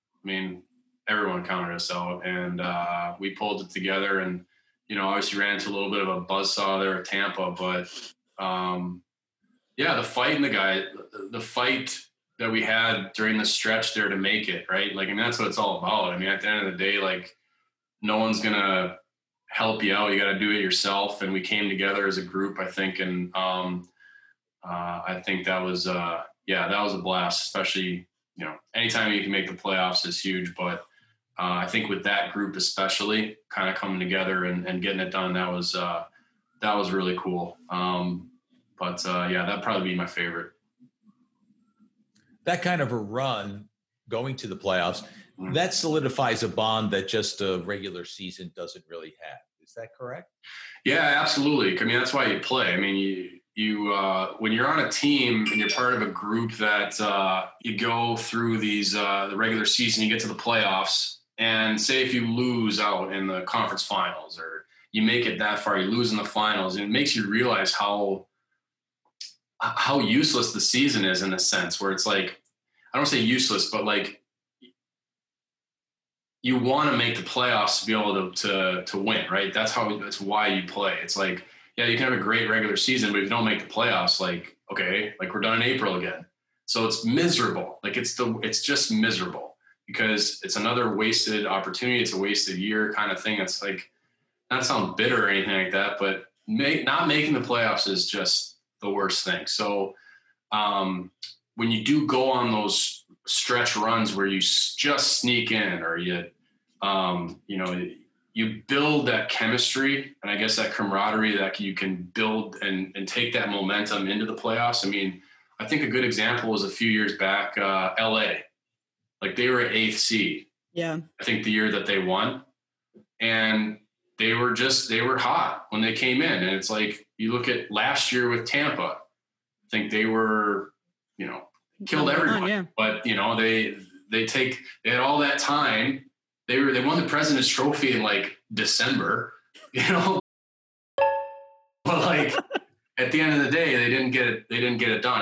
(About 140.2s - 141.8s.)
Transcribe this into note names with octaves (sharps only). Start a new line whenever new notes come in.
C#5 A5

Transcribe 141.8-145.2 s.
But like at the end of the day, they didn't get it. They didn't get it done.